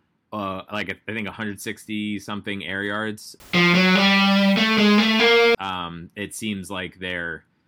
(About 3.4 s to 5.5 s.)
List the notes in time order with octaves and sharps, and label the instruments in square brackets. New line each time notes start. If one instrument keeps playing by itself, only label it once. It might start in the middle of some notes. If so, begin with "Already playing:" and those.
[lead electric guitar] F3
F#3
G3
A3
G#3
A3
A#3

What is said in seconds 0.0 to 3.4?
uh, like I think 160 something air yards.